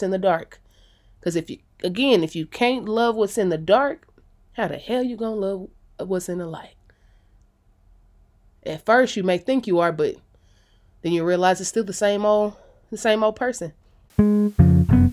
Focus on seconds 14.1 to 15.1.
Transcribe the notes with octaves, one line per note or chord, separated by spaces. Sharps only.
G#3
F2 C#3 F3
F1 F#2 B3